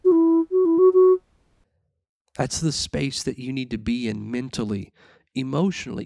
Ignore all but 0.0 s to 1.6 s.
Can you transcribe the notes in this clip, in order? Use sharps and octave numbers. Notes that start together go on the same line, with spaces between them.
F#4
E4
F#4
E4
F#4
F#4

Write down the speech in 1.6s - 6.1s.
That's the space that you need to be in mentally, emotionally.